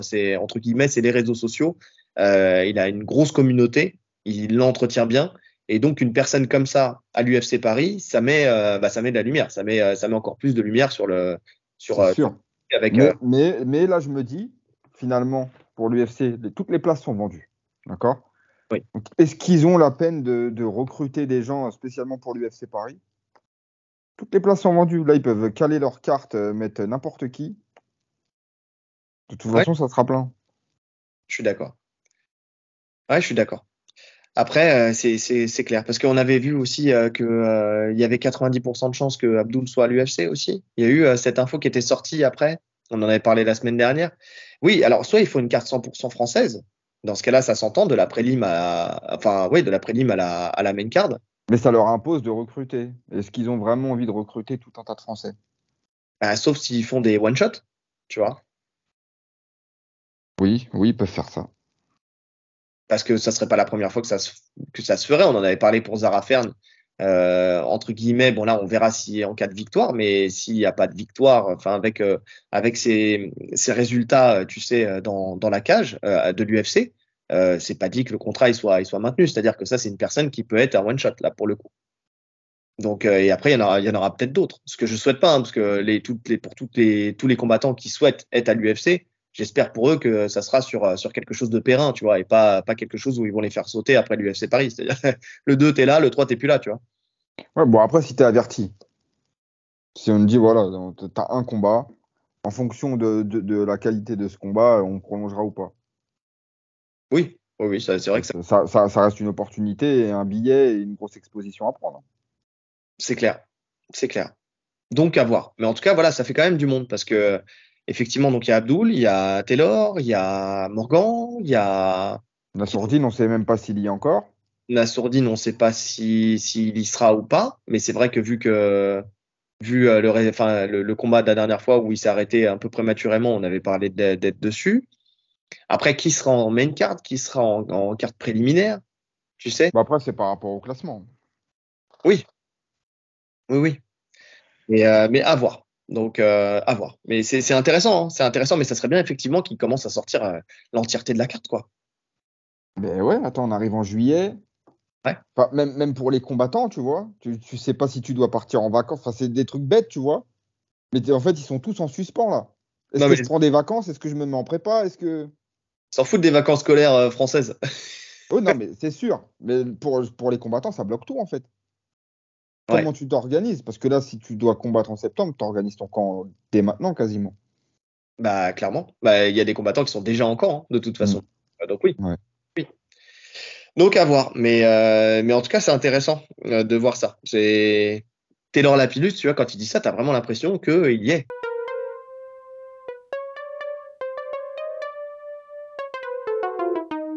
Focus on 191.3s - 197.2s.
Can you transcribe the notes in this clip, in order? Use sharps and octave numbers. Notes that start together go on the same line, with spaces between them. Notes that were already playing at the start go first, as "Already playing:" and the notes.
Already playing: B4
A#4
C5
B4
C#5
D5
D5
C5
D5
C#5
D#5
D5
C#5
C5
B4
A4
F#4
F4
E4
D#4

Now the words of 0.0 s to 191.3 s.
C'est entre guillemets, c'est les réseaux sociaux. Euh, il a une grosse communauté. Il l'entretient bien. Et donc une personne comme ça à l'UFC Paris, ça met, bah, ça met de la lumière. Ça met, ça met encore plus de lumière sur le, sur. Sûr. Avec, mais, mais, mais là, je me dis finalement pour l'UFC, toutes les places sont vendues. D'accord? Oui. Est-ce qu'ils ont la peine de, recruter des gens spécialement pour l'UFC Paris? Toutes les places sont vendues. Là, ils peuvent caler leur carte, euh, mettre n'importe qui. De toute façon, ça sera plein. Je suis d'accord. Ouais, je suis d'accord. Après, euh, c'est clair. Parce qu'on avait vu aussi euh, qu'il y avait 90% de chances que Abdul soit à l'UFC aussi. Il y a eu cette info qui était sortie après. On en avait parlé la semaine dernière. Oui, alors soit il faut une carte 100% française. Dans ce cas-là, ça s'entend de la prélim à, enfin, oui, de la prélim à la, à la main card. Mais ça leur impose de recruter. Est-ce qu'ils ont vraiment envie de recruter tout un tas de Français? Bah, Sauf s'ils font des one shot, tu vois. Oui, oui, ils peuvent faire ça. Parce que ça serait pas la première fois que ça se, que ça se ferait. On en avait parlé pour Zara Fern euh, entre guillemets, bon là on verra si en cas de victoire, mais s'il n'y a pas de victoire, enfin avec euh, avec ces, ces résultats, tu sais, dans, dans la cage euh, de l'UFC, euh, c'est pas dit que le contrat il soit il soit maintenu. C'est-à-dire que ça c'est une personne qui peut être un one shot là pour le coup. Donc et après il y en aura aura peut-être d'autres. Ce que je souhaite pas, hein, parce que les toutes les pour toutes les tous les combattants qui souhaitent être à l'UFC, j'espère pour eux que ça sera sur, sur quelque chose de périn, tu vois, et pas, pas quelque chose où ils vont les faire sauter après l'UFC Paris. C'est-à-dire, le 2, t'es là, le 3, t'es plus là, tu vois. Ouais, bon, après, si t'es averti, si on te dit, voilà, t'as un combat, en fonction de, de, la qualité de ce combat, on prolongera ou pas. Oui, oui, oui c'est vrai que ça... Ça, ça... reste une opportunité, un billet et une grosse exposition à prendre. C'est clair, c'est clair. Donc à voir. Mais en tout cas, voilà, ça fait quand même du monde parce que effectivement, donc il y a Abdul, il y a Taylor, il y a Morgan, il y a. Nassourdine, on ne sait même pas s'il y est encore. Nassourdine, on ne sait pas s'il y sera ou pas. Mais c'est vrai que vu que vu euh, le, enfin, le, combat de la dernière fois où il s'est arrêté un peu prématurément, on avait parlé d'être dessus. Après, qui sera en main card, qui sera en, carte préliminaire, tu sais? Bah Après, c'est par rapport au classement. Oui. Oui, oui. Euh, mais à voir. Donc, euh, à voir. Mais c'est intéressant, hein. c'est intéressant, mais ça serait bien effectivement qu'il commence à sortir euh, l'entièreté de la carte, quoi. Mais ouais, attends, on arrive en juillet. Ouais. même, même pour les combattants, tu vois. Tu, tu sais pas si tu dois partir en vacances. Enfin, c'est des trucs bêtes, tu vois. Mais en fait, ils sont tous en suspens, là. Est-ce que je prends des vacances? Est-ce que je me mets en prépa? Est-ce que. S'en foutent des vacances scolaires françaises. oui, non, mais c'est sûr. Mais pour, pour les combattants, ça bloque tout, en fait comment tu t'organises Parce que là, si tu dois combattre en septembre, tu organises ton camp dès maintenant quasiment. Bah, clairement. Bah, il y a des combattants qui sont déjà en camp, hein, de toute façon. Mm. Donc, oui. oui. Donc, à voir. Mais, euh, mais en tout cas, c'est intéressant euh, de voir ça. C'est. Taylor Lapillus, tu vois, quand il dit ça, tu as vraiment l'impression qu'il y est,